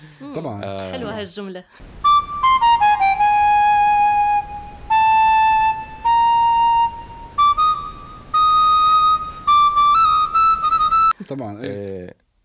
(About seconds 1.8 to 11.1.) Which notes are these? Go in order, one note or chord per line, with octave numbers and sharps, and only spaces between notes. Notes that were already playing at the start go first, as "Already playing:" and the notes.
D6
C6
A#5
G#5
G5
G#5
A5
A#5
D6
D#6
D#6
D6
D6
E6
D#6
E6
D#6
E6
D#6
E6